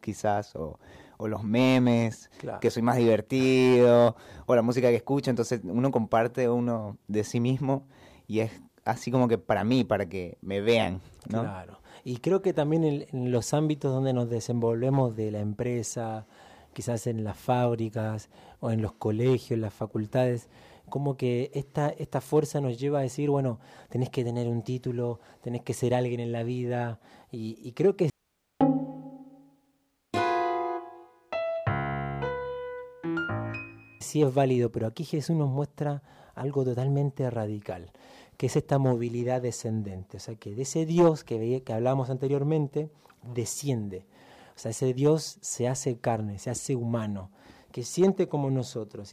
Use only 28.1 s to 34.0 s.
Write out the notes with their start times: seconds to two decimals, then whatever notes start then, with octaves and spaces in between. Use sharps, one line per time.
28.61 D#3 C4 C#4
30.14 F4 F#4 G#4 A#4 B4
31.32 E5
31.67 C#2
32.22 B4
33.04 E3
33.17 F6
33.29 A1
33.54 D#7